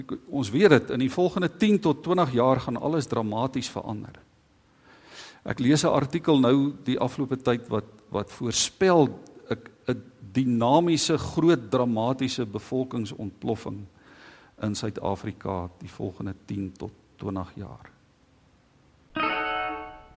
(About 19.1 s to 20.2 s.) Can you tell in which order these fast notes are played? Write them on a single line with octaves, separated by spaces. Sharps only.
D#4 D#5 A4 C#5 F#5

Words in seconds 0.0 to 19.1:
ons weet dit in die volgende 10 tot 20 jaar gaan alles dramaties verander. Ek lees 'n artikel nou die afgelope tyd wat wat voorspel 'n dinamiese groot dramatiese bevolkingsontploffing in Suid-Afrika die volgende 10 tot 20 jaar.